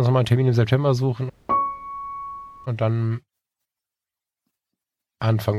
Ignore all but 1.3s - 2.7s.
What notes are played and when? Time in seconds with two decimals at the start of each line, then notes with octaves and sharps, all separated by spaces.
1.49 C#6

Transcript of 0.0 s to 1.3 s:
uns nochmal einen Termin im September suchen